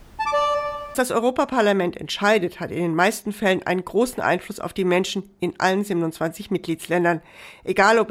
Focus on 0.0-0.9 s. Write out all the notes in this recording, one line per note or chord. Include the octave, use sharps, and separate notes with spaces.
A5
D6
D5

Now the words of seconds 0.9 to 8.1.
das Europaparlament entscheidet, hat in den meisten Fällen einen großen Einfluss auf die Menschen in allen 27 Mitgliedsländern. Egal, ob